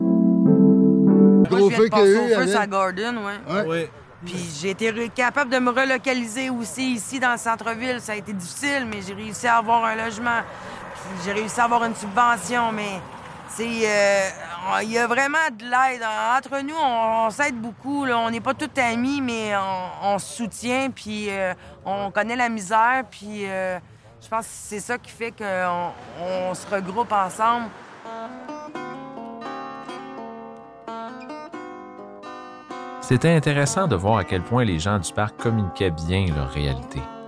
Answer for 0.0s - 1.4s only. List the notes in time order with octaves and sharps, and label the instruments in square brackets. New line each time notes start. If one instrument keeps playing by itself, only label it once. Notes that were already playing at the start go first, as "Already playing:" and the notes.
Already playing: [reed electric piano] F#3 A3 C4 E4
D#3 G3 C4 E4 A4
G3 B3 D4 F#4 A4